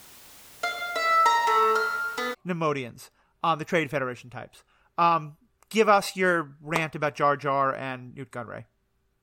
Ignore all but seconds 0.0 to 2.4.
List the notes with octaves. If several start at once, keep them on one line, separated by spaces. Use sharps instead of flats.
F5
E5
A#5
A3
F6
B3